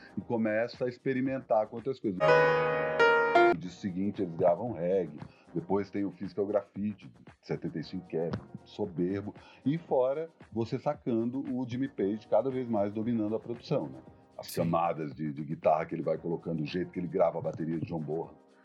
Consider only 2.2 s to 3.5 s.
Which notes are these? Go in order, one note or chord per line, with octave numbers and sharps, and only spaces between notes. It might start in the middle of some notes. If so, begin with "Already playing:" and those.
Already playing: D#2 D#3 G#4 C#5 D#5
B4
A#4
F4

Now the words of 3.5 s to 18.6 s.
No disco seguinte eles gravam reggae, depois tem o Physical Graffiti, de 75, que é soberbo, e fora você sacando o Jimmy Page cada vez mais dominando a produção, né? As Sim. camadas de, de guitarra que ele vai colocando, o jeito que ele grava a bateria de John Bonham,